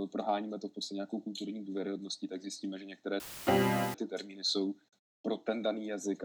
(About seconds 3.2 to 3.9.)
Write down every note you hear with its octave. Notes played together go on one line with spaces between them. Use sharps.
B2 G3 C4 F4